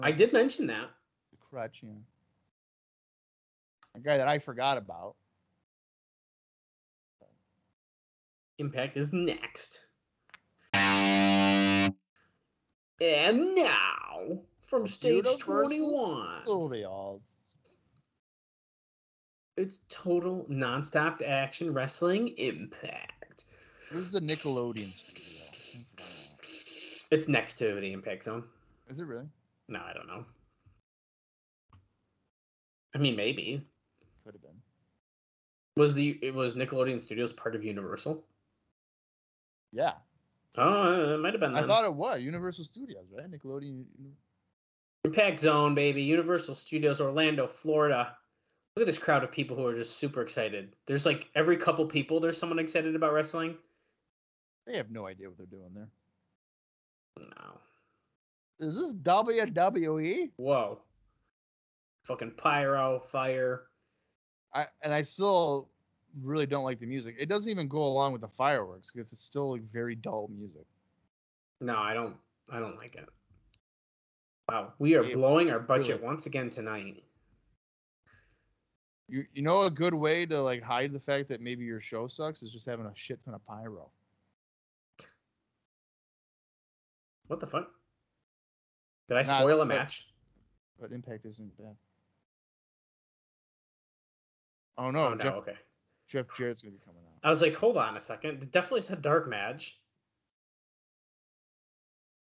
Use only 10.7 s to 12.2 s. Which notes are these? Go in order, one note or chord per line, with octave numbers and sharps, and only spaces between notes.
G2